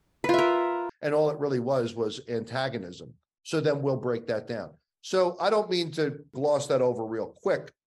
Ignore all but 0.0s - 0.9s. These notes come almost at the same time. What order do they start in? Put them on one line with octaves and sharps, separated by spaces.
B4 F4 E5 A#4